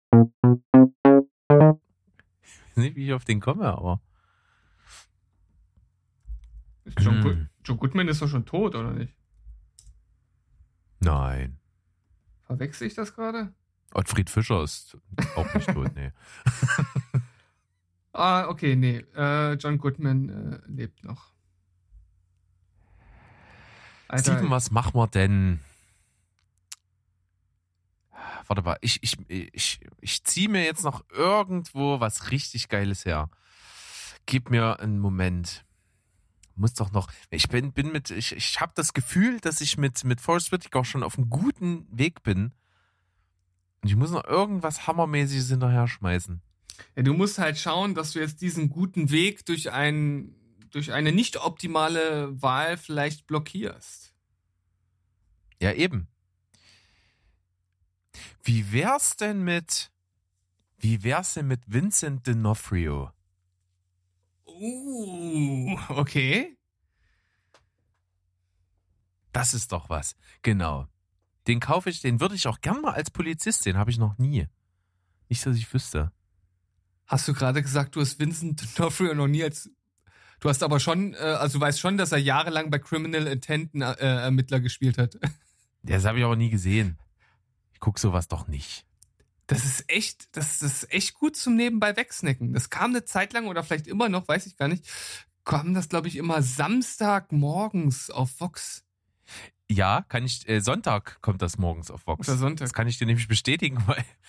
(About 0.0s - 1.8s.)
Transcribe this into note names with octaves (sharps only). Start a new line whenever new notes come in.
A#2
B2
C3
C#3
D3
D#3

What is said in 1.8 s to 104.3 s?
Ich weiß nicht, wie ich auf den komme, aber. John, hm. John Goodman ist doch schon tot, oder nicht? Nein. Verwechsel ich das gerade? Ottfried Fischer ist auch nicht tot, nee. ah, okay, nee. Äh, John Goodman äh, lebt noch. Alter, Steven, was machen wir denn? Warte mal, ich, ich, ich, ich ziehe mir jetzt noch irgendwo was richtig Geiles her. Gib mir einen Moment. Muss doch noch. Ich bin, bin mit, ich, ich habe das Gefühl, dass ich mit, mit Forrest Whitaker schon auf einem guten Weg bin. Und ich muss noch irgendwas Hammermäßiges hinterher schmeißen. Ja, du musst halt schauen, dass du jetzt diesen guten Weg durch ein, durch eine nicht optimale Wahl vielleicht blockierst. Ja, eben. Wie wär's denn mit, wie wär's denn mit Vincent D'Onofrio? Uh, okay. Das ist doch was. Genau. Den kaufe ich, den würde ich auch gern mal als Polizist sehen, habe ich noch nie. Nicht, dass ich wüsste. Hast du gerade gesagt, du hast Vincent D'Onofrio noch nie als Du hast aber schon, äh, also du weißt schon, dass er jahrelang bei Criminal Intent äh, Ermittler gespielt hat. Das habe ich aber nie gesehen. Ich guck sowas doch nicht. Das ist echt, das ist echt gut zum nebenbei wegsnacken. Das kam eine Zeit lang oder vielleicht immer noch, weiß ich gar nicht, kam das glaube ich immer Samstagmorgens auf Vox. Ja, kann ich, äh, Sonntag kommt das morgens auf Vox. Oder Sonntag. Das kann ich dir nämlich bestätigen, weil,